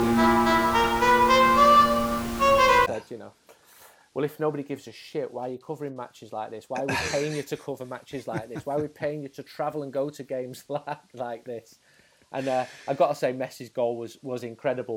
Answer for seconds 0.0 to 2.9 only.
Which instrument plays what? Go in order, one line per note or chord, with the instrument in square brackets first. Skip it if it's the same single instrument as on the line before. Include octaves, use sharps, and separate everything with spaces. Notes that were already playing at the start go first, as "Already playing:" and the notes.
Already playing: [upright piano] A#2
[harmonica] E4
E4
A#4
B4
C5
D5
C#5
C5
B4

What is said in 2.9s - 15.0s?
said, you know, well, if nobody gives a shit, why are you covering matches like this? Why are we paying you to cover matches like this? Why are we paying you to travel and go to games like like this? And uh, I've got to say, Messi's goal was was incredible.